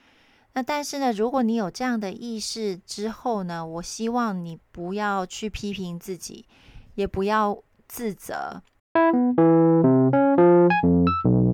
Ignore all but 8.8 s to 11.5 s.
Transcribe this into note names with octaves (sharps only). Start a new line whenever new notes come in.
E4
B3
E3
C3
C#4
F3
G#5
F2
E6
B1